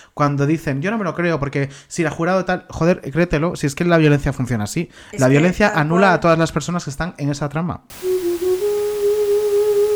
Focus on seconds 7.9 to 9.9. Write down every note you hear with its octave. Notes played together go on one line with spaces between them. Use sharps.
F#4
F4
F#4
G#4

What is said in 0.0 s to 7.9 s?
cuando dicen, yo no me lo creo porque si la jurado tal, joder, créetelo, si es que la violencia funciona así. Es la violencia anula cual. a todas las personas que están en esa trama.